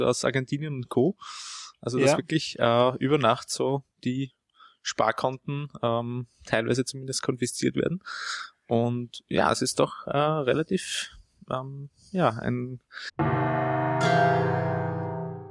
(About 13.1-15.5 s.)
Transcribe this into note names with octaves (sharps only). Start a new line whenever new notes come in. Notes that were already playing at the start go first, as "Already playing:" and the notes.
D#2 G#2 C3
E3 G4 G#4 F5